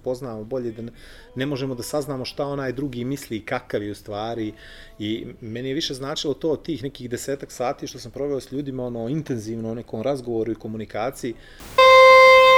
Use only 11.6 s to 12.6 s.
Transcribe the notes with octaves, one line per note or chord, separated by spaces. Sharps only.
C5